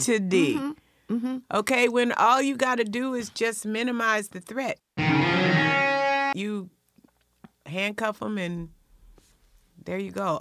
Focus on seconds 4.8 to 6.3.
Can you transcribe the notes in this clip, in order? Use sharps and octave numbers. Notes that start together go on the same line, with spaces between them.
D#3
C#3
F3
F#3
D#3
C#4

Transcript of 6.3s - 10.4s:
You handcuff them and There you go.